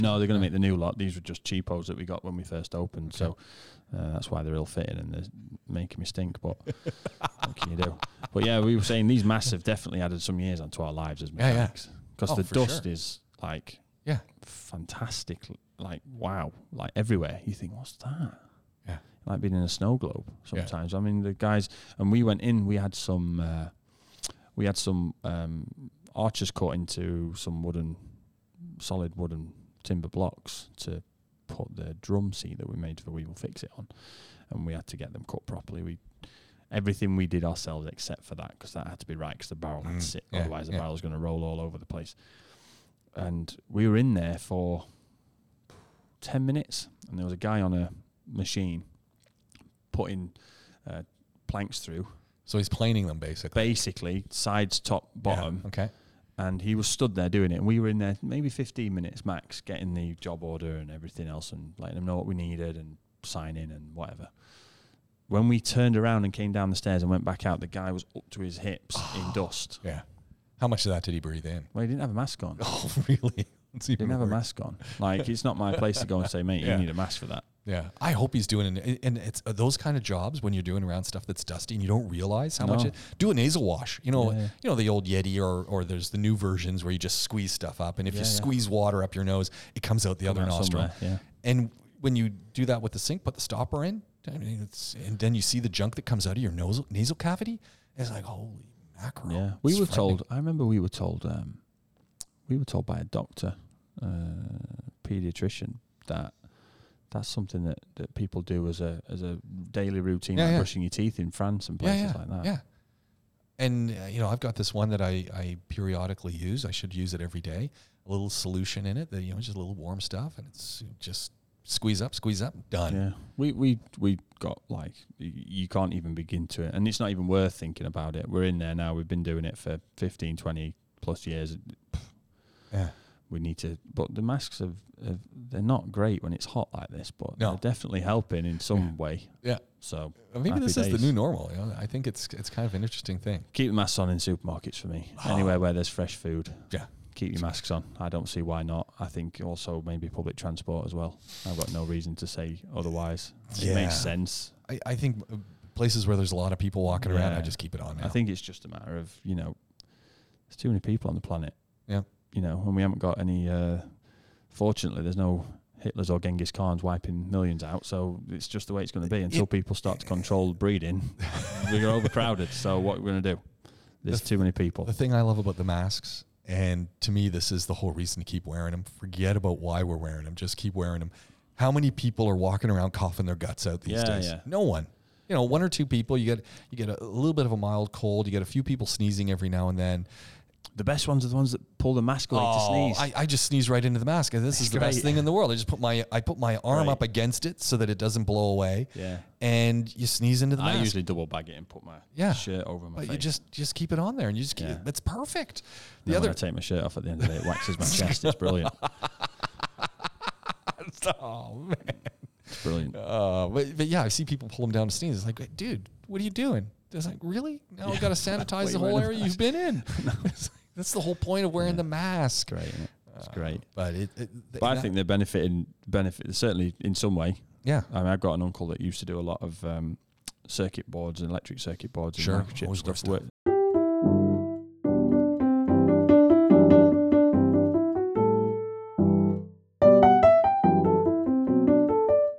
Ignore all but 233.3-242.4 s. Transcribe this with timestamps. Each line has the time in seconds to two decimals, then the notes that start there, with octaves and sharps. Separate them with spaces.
233.46 G4
233.74 E4
234.02 G2 D3 F#3
234.84 E2 B2 G3 D4
235.12 D4
235.40 C4
235.68 G2 E3 G3 C4
235.88 D4
236.09 D4
236.30 E4
236.50 F#2 E3 G3 D4
236.70 D4
236.92 D4
237.12 D4
237.33 G2 E3 G3 C4
237.54 D4
237.74 E4
237.95 F#4
238.15 A2 G3 A4
238.98 G2 E3 G3
239.82 B2 G3 D5
240.03 F#5
240.23 E5
240.44 G5
240.64 F#2 E3 G3 G5
240.84 A4
241.06 E4
241.26 C4
241.47 B2 F#3 C4
241.67 D4
241.89 A4
242.09 D5